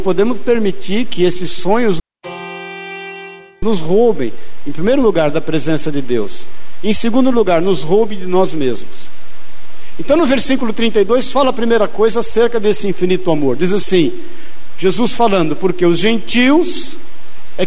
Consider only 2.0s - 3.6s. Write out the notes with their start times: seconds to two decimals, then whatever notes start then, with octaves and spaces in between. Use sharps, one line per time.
2.24 F3 G4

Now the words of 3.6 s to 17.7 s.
nos roubem, em primeiro lugar, da presença de Deus. Em segundo lugar, nos roube de nós mesmos. Então no versículo 32 fala a primeira coisa acerca desse infinito amor. Diz assim: Jesus falando, porque os gentios é